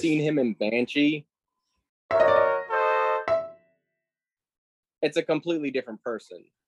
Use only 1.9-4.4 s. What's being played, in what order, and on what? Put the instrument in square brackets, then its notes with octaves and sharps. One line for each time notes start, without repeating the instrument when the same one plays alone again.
[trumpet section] F#4 A#4 C#5 [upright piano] E5
[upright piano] D#5
D5
D#5
[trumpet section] F#4 A4 C5 D#5
[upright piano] E5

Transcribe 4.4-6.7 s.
it's a completely different person.